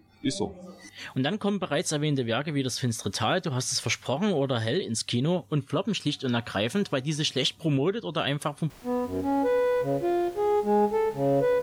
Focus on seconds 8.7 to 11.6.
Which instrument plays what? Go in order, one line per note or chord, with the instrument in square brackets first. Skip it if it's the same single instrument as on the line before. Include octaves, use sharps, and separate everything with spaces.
[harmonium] B3
F#2
C#4
B4
C#3
F4
G#4
G#3
A4
C#3
B4